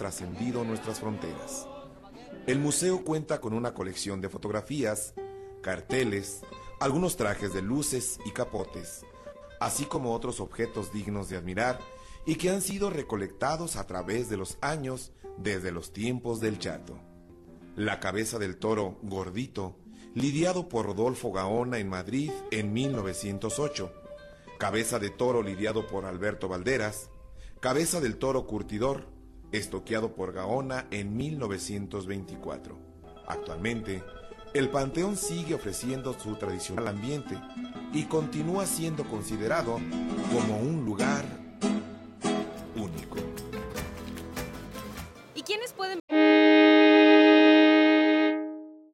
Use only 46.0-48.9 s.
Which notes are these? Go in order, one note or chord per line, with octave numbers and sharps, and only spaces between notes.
D#4 G#4